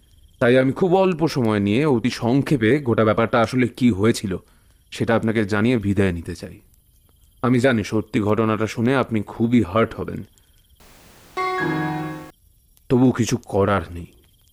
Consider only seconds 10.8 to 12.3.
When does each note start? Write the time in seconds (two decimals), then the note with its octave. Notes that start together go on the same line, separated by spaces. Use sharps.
11.37 F#4 C#6 C7
11.58 F2 D#3 G#6